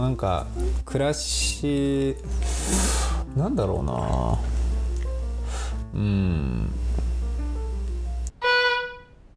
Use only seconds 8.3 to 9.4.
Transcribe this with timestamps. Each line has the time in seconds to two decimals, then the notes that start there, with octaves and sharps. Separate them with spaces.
8.43 B4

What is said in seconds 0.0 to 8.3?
なんか暮らしなんだろうな。うん。